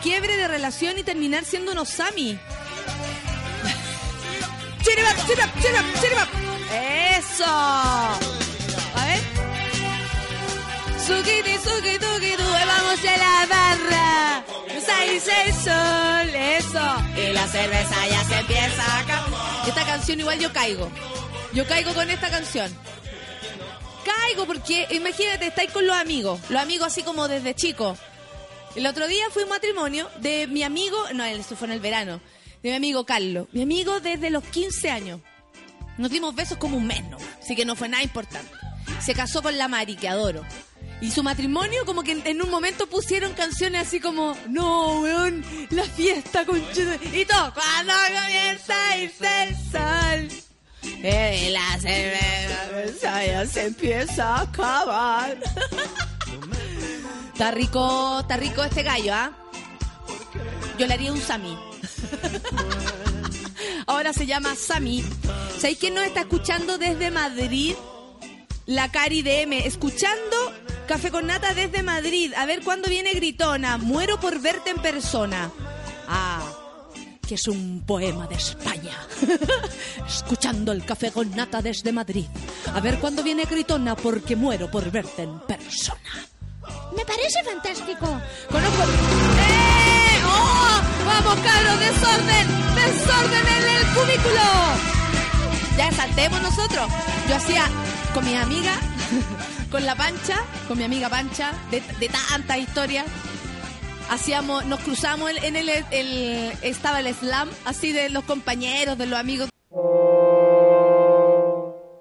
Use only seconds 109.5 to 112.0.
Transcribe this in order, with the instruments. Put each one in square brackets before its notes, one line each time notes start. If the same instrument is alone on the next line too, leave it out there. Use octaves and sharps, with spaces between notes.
[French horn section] E3 F3 C5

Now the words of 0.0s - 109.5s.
quiebre de relación y terminar siendo unos Sami. Eso. A ver. Sukiti, suki, tuki, tu, vamos a la barra. Seis el sol, eso. Y la cerveza ya se empieza a acabar. Esta canción igual yo caigo. Yo caigo con esta canción. Caigo porque, imagínate, estáis con los amigos. Los amigos así como desde chico. El otro día fue un matrimonio de mi amigo, no, eso fue en el verano, de mi amigo Carlos. Mi amigo desde los 15 años. Nos dimos besos como un mes, ¿no? Así que no fue nada importante. Se casó con la Mari, que adoro. Y su matrimonio, como que en, un momento pusieron canciones así como, no, weón, la fiesta con Y todo, cuando comienza a irse el sol. Eh, la cerveza se empieza a acabar. está rico, está rico este gallo, ¿ah? Yo le haría un Sami. Ahora se llama Sami. ¿Sabéis quién nos está escuchando desde Madrid? La Cari DM, escuchando Café con Nata desde Madrid. A ver cuándo viene Gritona. Muero por verte en persona. Ah, que es un poema de España. escuchando el Café con Nata desde Madrid. A ver cuándo viene Gritona porque muero por verte en persona. Me parece fantástico. Conozco. ¡Eh! ¡Oh! ¡Vamos, cabros! ¡Desorden! ¡Desorden en el cubículo! Ya saltemos nosotros. Yo hacía con mi amiga, con la pancha, con mi amiga pancha, de, de tantas historias. Hacíamos, nos cruzamos en, el, estaba el slam, así de los compañeros, de los amigos